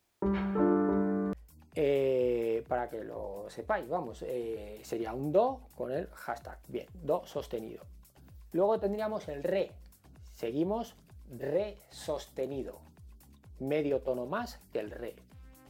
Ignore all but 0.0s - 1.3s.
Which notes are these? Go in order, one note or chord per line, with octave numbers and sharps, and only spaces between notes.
G3
D4 F4 A4
G3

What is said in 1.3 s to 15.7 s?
Eh, para que lo sepáis, vamos, eh, sería un do con el hashtag. Bien, do sostenido. Luego tendríamos el re. Seguimos re sostenido medio tono más que el re.